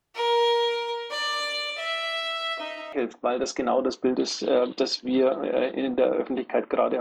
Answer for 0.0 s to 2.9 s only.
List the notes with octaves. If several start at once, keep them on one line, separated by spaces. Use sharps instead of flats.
A#4
D5
E5
D#4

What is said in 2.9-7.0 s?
hilft, weil das genau das Bild ist, äh, das wir äh, in der Öffentlichkeit gerade